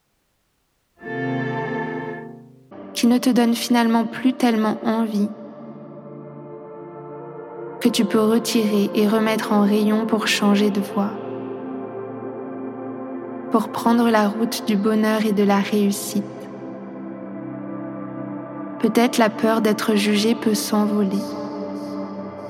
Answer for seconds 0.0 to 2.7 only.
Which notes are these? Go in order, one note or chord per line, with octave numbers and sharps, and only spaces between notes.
C3 D#3 A#3 C4 F4 A4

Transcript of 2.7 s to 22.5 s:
qui ne te donnent finalement plus tellement envie. que tu peux retirer et remettre en rayon pour changer de voie, pour prendre la route du bonheur et de la réussite. Peut-être la peur d'être jugé peut s'envoler.